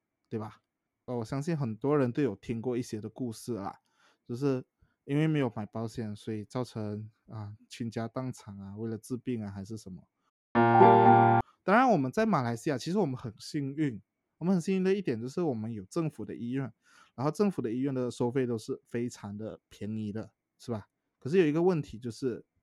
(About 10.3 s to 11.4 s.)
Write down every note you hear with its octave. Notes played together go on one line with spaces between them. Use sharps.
A#2
G5
G3 A#3 A5
A#2 G5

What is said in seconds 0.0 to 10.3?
对吧？我相信很多人都有听过一些的故事啦，就是因为没有买保险，所以造成啊倾家荡产啊，为了治病啊还是什么。